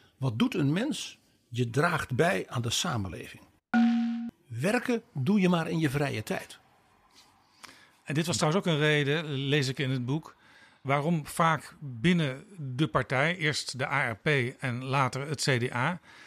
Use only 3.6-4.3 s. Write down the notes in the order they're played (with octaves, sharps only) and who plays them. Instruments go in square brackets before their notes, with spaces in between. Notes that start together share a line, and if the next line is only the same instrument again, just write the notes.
[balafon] A#3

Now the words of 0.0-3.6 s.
Wat doet een mens? Je draagt bij aan de samenleving.